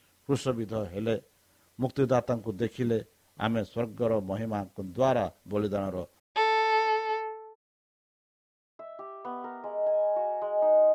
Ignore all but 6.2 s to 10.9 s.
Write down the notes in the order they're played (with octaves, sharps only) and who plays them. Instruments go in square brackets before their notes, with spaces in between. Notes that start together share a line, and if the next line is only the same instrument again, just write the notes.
[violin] A4
[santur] E5
G4
B3
A#4
G#3
G#5
F#4
G#3
D#4